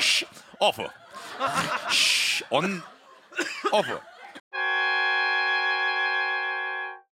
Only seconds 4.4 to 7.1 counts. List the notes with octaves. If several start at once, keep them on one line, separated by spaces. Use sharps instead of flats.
F#4 A#4 C5 G5 G#5